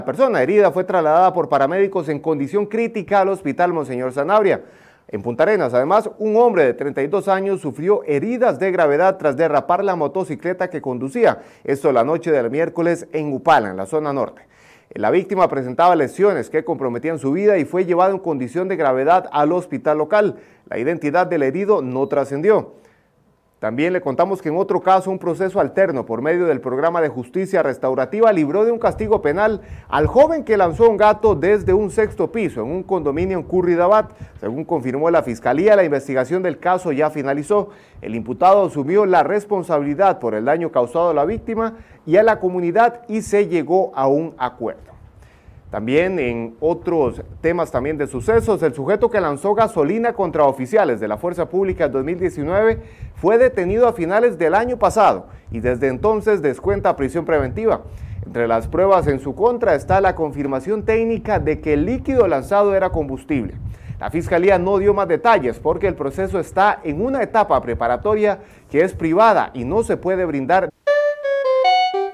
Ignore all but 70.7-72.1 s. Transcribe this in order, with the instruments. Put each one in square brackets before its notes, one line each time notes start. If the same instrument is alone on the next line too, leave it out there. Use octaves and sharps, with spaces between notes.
[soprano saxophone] D5
C#5
C5
F#5
G4